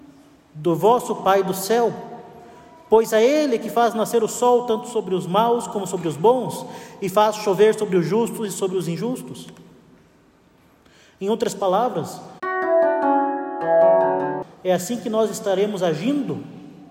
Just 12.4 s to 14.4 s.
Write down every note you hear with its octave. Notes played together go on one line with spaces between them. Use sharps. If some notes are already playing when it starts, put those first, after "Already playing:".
F#4
E4
D4
C#4
E3
F#3
D3
D3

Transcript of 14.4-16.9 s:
é assim que nós estaremos agindo